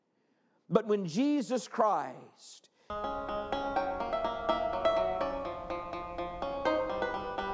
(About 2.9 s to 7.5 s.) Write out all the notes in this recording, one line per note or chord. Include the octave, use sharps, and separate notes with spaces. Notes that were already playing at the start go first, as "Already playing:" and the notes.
Already playing: G#3
C#4
G#3
C#4
F#3 G5
A#3
E5
A#3
A#3 E5
F#3
E5
F#3
C#4 D5
F3
F3
F3
F3
C#4
D#4 C5
G3
B4
G3
G3 B4